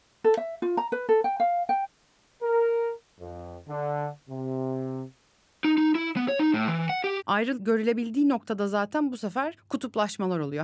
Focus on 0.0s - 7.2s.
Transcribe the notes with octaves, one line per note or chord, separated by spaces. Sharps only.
A4
E5
F4
A#5
B4
A4
G5
F5
G5
A#4
F2
D3
C3
D#4
D#4
E4
B3
C#5
D#4
A2
E3
F#5
G4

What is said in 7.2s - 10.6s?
Ayrı görülebildiği noktada zaten bu sefer kutuplaşmalar oluyor.